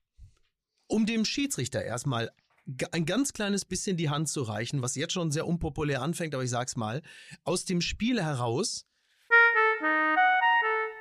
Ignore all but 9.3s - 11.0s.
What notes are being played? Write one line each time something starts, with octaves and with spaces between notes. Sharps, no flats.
A#4
A4
D#4
F#5
A#5
A4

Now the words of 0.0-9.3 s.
um dem Schiedsrichter erstmal ein ganz kleines bisschen die Hand zu reichen, was jetzt schon sehr unpopulär anfängt, aber ich sag's mal, aus dem Spiel heraus